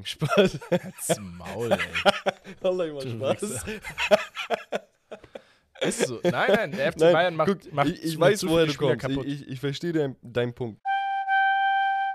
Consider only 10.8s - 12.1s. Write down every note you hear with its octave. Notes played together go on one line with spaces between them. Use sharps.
G5
G5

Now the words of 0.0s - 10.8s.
Spaß. Halt's Maul, ey. Allah immer Spaß. Ist so. Nein, nein, der FC Nein, Bayern macht, guck, macht ich, ich zu- weiß, zu woher du Spieler kommst. kaputt. Ich, ich, ich verstehe deinen, deinen Punkt.